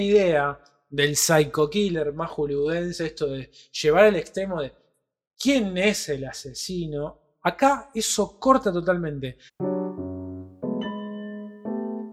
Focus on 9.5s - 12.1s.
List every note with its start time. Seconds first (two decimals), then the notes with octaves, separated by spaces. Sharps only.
9.60 F#3 G3 D4 C#5
9.97 F#2
10.62 F#3 G#3 A3 B3
10.81 G#3 B5 A6 F#7
11.65 A3 B3 G4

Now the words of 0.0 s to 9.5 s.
idea del psycho killer más hollywoodense, esto de llevar al extremo de quién es el asesino, acá eso corta totalmente.